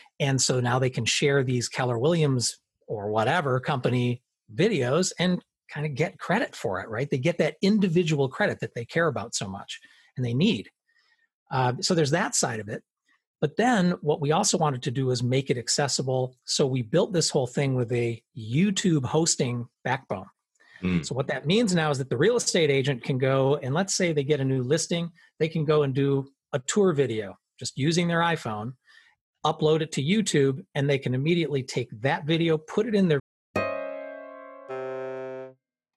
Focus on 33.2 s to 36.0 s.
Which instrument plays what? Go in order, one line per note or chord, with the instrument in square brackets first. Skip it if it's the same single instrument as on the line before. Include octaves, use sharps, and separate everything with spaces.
[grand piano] C#4 C5 E5 [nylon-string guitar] D#5
[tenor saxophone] C3